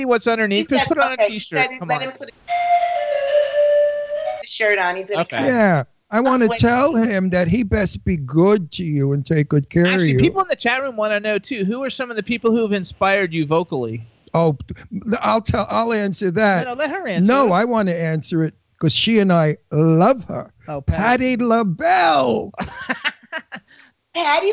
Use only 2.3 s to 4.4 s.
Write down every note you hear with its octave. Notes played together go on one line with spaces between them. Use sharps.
F5
F5
E5
D5
C#5
D5
D5
D5
D#5
F#5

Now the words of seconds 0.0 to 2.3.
what's underneath. Just put on okay, a he t-shirt. said Come let on. him put